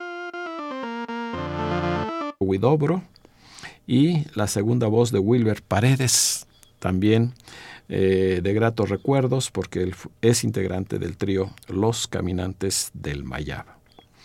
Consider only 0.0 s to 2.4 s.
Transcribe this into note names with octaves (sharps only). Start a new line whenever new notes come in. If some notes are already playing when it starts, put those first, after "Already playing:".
Already playing: F4
F4
E4
D4
C4
A#3
A#3
F2 D3 C4
A3
F3
F3
A3
E4
D4